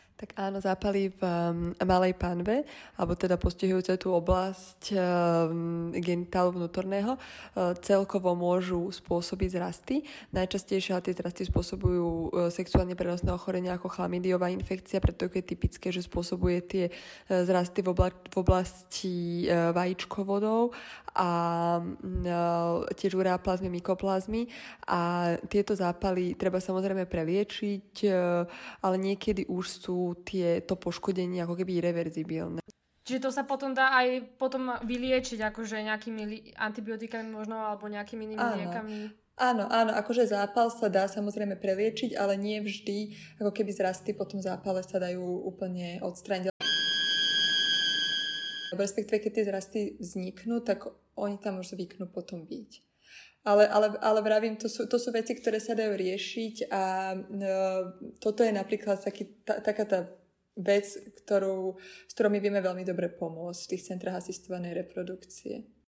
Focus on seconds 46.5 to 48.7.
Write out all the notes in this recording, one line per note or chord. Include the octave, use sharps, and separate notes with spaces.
G6 G#6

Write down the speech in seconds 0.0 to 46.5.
Tak áno, zápaly v um, malej panve, alebo teda postihujúce tú oblasť um, genitálu vnútorného, uh, celkovo môžu spôsobiť zrasty. Najčastejšie tie zrasty spôsobujú uh, sexuálne prenosné ochorenia ako chlamidiová infekcia, infekcia, preto je typické, že spôsobuje tie e, zrasty v, obla- v oblasti e, vajíčkovodov a e, tiež ureaplazmy, mykoplazmy a tieto zápaly treba samozrejme preliečiť, ale niekedy už sú tieto poškodenie ako keby irreverzibilné. Čiže to sa potom dá aj potom vyliečiť akože nejakými antibiotikami možno alebo nejakými inými liekami? Áno, áno, akože zápal sa dá samozrejme preliečiť, ale nie vždy, ako keby zrasty po tom zápale sa dajú úplne odstrániť.